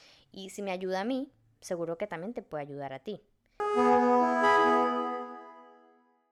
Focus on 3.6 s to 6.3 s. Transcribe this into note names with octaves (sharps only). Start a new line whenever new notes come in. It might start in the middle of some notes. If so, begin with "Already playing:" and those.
Already playing: G#4
B3
B3
E4
G#4 B5
B3